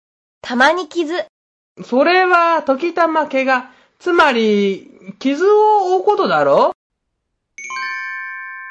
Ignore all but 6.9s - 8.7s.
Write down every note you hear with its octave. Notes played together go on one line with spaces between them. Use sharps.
C#7
D7
C6
G6
A6